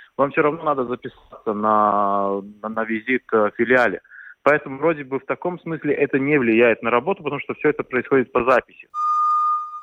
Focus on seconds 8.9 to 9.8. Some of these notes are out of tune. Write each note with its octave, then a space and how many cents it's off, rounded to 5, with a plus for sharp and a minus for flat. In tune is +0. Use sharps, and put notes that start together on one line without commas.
D#6 -35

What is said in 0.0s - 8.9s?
вам все равно надо записаться на, на, на визит в филиале. Поэтому вроде бы в таком смысле это не влияет на работу, потому что все это происходит по записи.